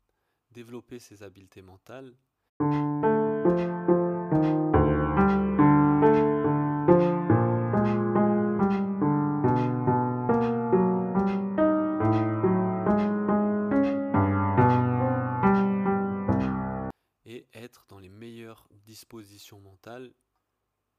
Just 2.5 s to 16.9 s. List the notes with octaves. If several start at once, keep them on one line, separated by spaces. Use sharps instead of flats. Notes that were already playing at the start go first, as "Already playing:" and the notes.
D3
A3
F3
F3
D#3
D2
G3
D3
A3
D3
F3
A#2
G#3
G#3
G3
D3
B2
B2
A#3
F#3
G3
D#4
A2
F#3
G#3
G#3
C#4
G2
B2
C4
G3
G3
C2